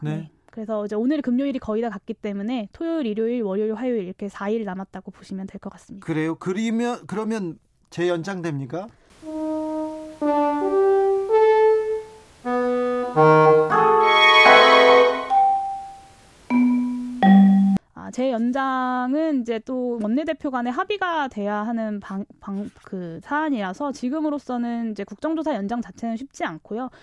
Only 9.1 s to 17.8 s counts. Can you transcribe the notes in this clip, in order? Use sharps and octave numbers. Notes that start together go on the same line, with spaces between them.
D#4
D4
G4
A4
B3
D#3
F#4 G#4 A4
D#5 B5 C#6
C4 B4 E5 F#5 G#5
G5
B3
G3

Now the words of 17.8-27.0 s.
아, 제 연장은 이제 또 원내대표 간에 합의가 돼야 하는 방, 방, 그 사안이라서 지금으로서는 이제 국정조사 연장 자체는 쉽지 않고요.